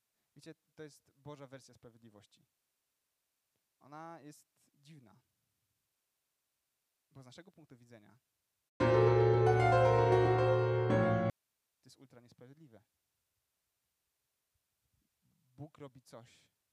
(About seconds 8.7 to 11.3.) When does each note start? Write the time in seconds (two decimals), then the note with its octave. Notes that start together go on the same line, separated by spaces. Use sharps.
8.80 A#2 F#3 C5
8.94 A4
9.07 A4
9.20 A4
9.33 A4
9.46 F#5
9.60 F5
9.72 C5
9.85 A#4
9.98 F#4
10.12 F#4
10.25 F#4
10.38 C5
10.90 A2 F3 C#5
11.03 F5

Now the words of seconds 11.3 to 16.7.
to jest ultra niesprawiedliwe. Bóg robi coś,